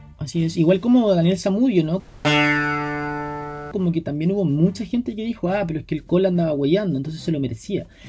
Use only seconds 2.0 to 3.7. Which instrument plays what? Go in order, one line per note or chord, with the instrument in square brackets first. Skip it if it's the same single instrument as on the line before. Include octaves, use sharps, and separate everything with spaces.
[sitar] D3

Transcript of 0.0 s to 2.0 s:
así es. Igual como Daniel Zamudio, ¿no?